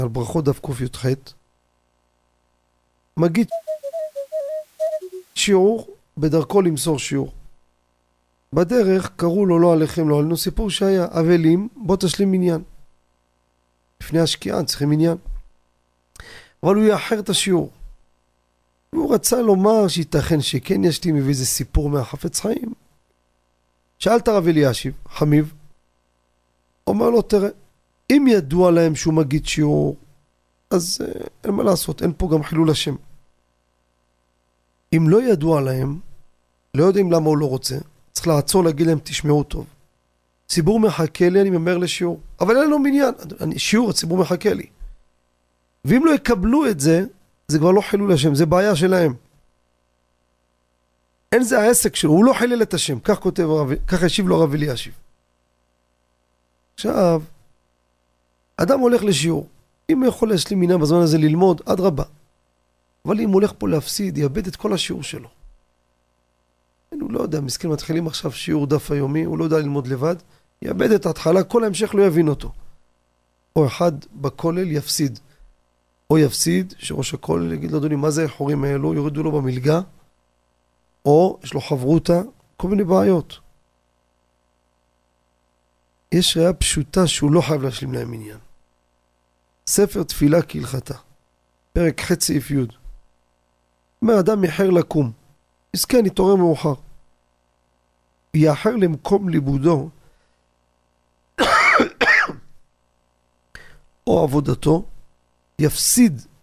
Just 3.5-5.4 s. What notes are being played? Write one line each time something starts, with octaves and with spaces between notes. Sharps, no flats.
E5
D#5
C#5
E5
D#5
C#5
D#5
C#5
D#5
D#5
E5
D#5
F#4
F#4